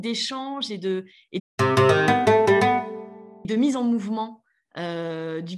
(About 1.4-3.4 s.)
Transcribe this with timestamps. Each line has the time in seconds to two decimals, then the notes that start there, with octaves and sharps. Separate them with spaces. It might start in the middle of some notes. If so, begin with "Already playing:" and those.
1.59 C3
1.77 C3
1.89 D#3
2.08 B3
2.27 A3
2.47 G3
2.61 B3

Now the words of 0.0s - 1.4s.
d'échange et de, et